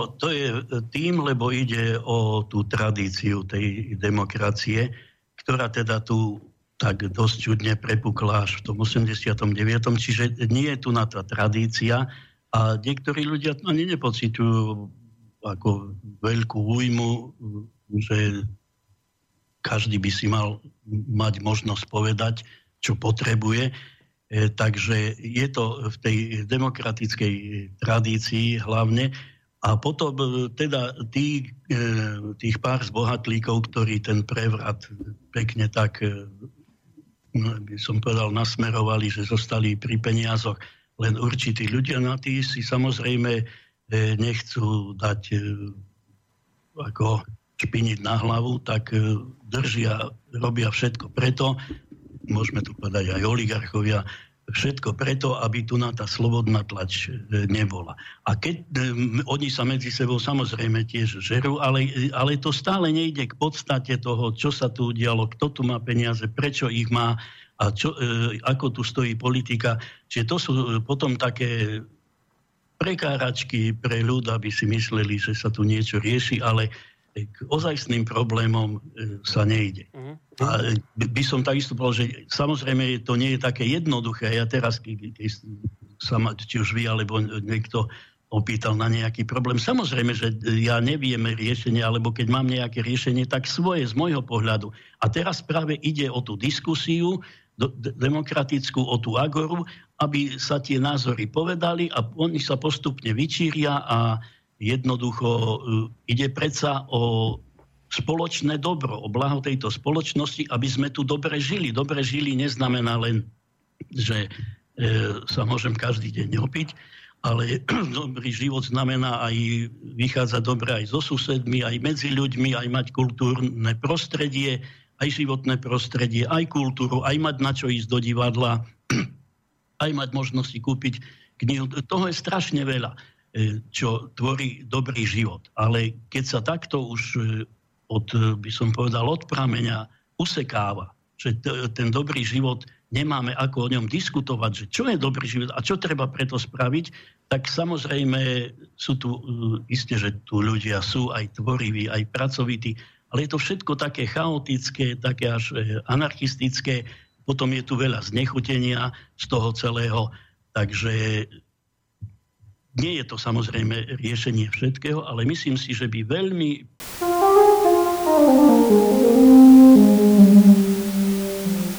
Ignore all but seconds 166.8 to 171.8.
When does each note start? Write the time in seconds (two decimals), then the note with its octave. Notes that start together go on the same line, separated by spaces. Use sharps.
167.01 F4
167.22 G4
167.36 G#4
167.64 F4
167.85 F4
168.06 D#4
168.18 D4
168.28 C4
168.38 D4
168.49 A#3
168.70 G#3
168.91 C4
169.03 A#3
169.15 C4
169.76 G#3
169.97 G#3
170.18 G3
170.32 G#3
170.46 G3
171.45 F3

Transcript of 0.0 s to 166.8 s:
to je tým, lebo ide o tú tradíciu tej demokracie, ktorá teda tu tak dosť čudne prepukla až v tom 89. Čiže nie je tu na tá tradícia, a niektorí ľudia ani nepocitujú ako veľkú újmu, že každý by si mal mať možnosť povedať, čo potrebuje. E, takže je to v tej demokratickej tradícii hlavne. A potom e, teda tí, e, tých pár zbohatlíkov, ktorí ten prevrat pekne tak, by som povedal, nasmerovali, že zostali pri peniazoch, len určití ľudia na tí si samozrejme e, nechcú dať e, ako špiniť na hlavu, tak e, držia, robia všetko preto, môžeme tu povedať aj oligarchovia, všetko preto, aby tu na tá slobodná tlač nebola. A keď oni sa medzi sebou samozrejme tiež žerú, ale, ale to stále nejde k podstate toho, čo sa tu udialo, kto tu má peniaze, prečo ich má a čo, e, ako tu stojí politika. Čiže to sú potom také prekáračky pre ľud, aby si mysleli, že sa tu niečo rieši, ale k ozajstným problémom e, sa nejde. Uh-huh. A by som takisto povedal, že samozrejme to nie je také jednoduché. Ja teraz, keď, sa či už vy, alebo niekto opýtal na nejaký problém. Samozrejme, že ja neviem riešenie, alebo keď mám nejaké riešenie, tak svoje z môjho pohľadu. A teraz práve ide o tú diskusiu, demokratickú, o tú agoru, aby sa tie názory povedali a oni sa postupne vyčíria a jednoducho e, ide predsa o spoločné dobro, o blaho tejto spoločnosti, aby sme tu dobre žili. Dobre žili neznamená len, že e, sa môžem každý deň opiť, ale dobrý život znamená aj vychádzať dobre aj so susedmi, aj medzi ľuďmi, aj mať kultúrne prostredie, aj životné prostredie, aj kultúru, aj mať na čo ísť do divadla, aj mať možnosti kúpiť knihu. Toho je strašne veľa, čo tvorí dobrý život. Ale keď sa takto už e, od, by som povedal, od prameňa usekáva, že ten dobrý život nemáme ako o ňom diskutovať, že čo je dobrý život a čo treba preto spraviť, tak samozrejme sú tu, isté, že tu ľudia sú aj tvoriví, aj pracovití, ale je to všetko také chaotické, také až e, anarchistické, potom je tu veľa znechutenia z toho celého, takže nie je to samozrejme riešenie všetkého, ale myslím si, že by veľmi